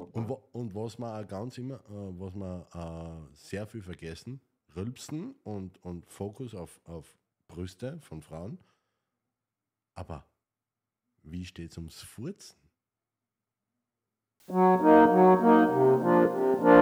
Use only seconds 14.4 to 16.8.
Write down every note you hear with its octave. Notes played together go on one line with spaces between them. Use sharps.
F#3
A#3 D#4
F#3
A#3 D#4
C3
F3 A#3 D4 F4
C3
F3 A#3 D4 F4